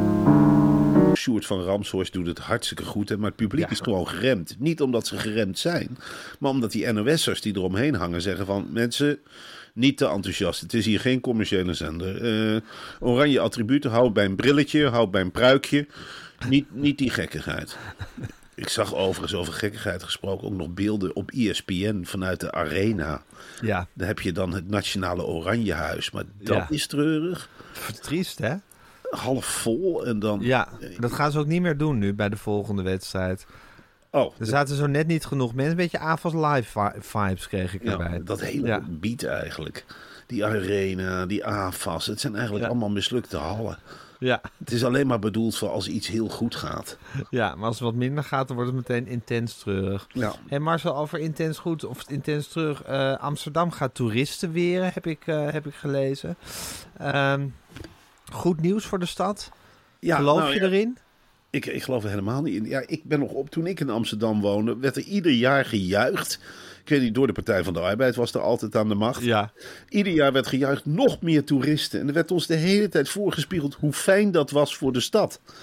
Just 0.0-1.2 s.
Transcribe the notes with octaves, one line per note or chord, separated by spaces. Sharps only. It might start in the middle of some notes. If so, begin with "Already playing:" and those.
Already playing: G#2 F3 G#3
D2 D3 G#3 D#4
D#3 F#3 D4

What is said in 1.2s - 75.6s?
Sjoerd van Ramshorst doet het hartstikke goed. Hè, maar het publiek Ja. is gewoon geremd. Niet omdat ze geremd zijn. Maar omdat die NOS'ers die eromheen hangen zeggen van... Mensen, niet te enthousiast. Het is hier geen commerciële zender. Eh, oranje attributen, houd bij een brilletje. Houd bij een pruikje. Niet, niet die gekkigheid. Ik zag overigens over gekkigheid gesproken ook nog beelden op ESPN vanuit de arena. Ja, Dan heb je dan het Nationale Oranjehuis. Maar dat Ja. is treurig. triest hè? Half vol en dan... Ja, dat gaan ze ook niet meer doen nu bij de volgende wedstrijd. Oh, Er zaten zo net niet genoeg mensen. Een beetje AFAS live vi- vibes kreeg ik ja, erbij. dat hele Ja. beat eigenlijk. Die arena, die AFAS. Het zijn eigenlijk Ja. allemaal mislukte hallen. Ja, Het is alleen maar bedoeld voor als iets heel goed gaat. ja, maar als het wat minder gaat, dan wordt het meteen intens treurig. Ja. Hey Marcel, over intens goed of intens terug. Eh, Amsterdam gaat toeristen weren, heb ik, eh, heb ik gelezen. Ehm, goed nieuws voor de stad. Ja, Geloof nou je ja, erin? Ik, ik geloof er helemaal niet in. Ja, ik ben nog op. Toen ik in Amsterdam woonde, werd er ieder jaar gejuicht. Ik weet niet, door de Partij van de Arbeid was er altijd aan de macht. Ja. Ieder jaar werd gejuicht nog meer toeristen. En er werd ons de hele tijd voorgespiegeld hoe fijn dat was voor de stad.